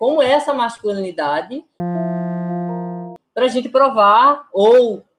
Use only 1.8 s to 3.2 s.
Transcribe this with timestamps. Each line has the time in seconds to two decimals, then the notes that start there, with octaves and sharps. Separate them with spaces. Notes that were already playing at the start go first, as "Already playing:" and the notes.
Already playing: F3 F4 F5
1.95 E4 E5
2.49 F4 F5
2.68 A#4 A#5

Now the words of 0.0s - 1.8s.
Como é essa masculinidade,